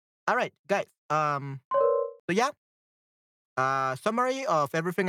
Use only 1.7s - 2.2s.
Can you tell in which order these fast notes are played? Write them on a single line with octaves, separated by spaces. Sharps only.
C6 C#5 D5 A#4 B4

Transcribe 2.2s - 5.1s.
so yeah, uh, summary of everything